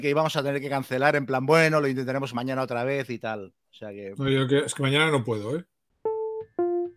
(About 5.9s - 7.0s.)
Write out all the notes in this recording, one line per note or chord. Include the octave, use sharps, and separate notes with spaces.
A4
F4